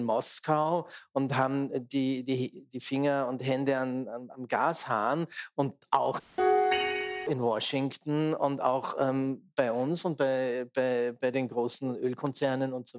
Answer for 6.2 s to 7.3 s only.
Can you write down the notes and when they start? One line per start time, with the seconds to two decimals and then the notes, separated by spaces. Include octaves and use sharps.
6.38 F#4 G#4
6.71 A#6 C#7 D#7 F7 F#7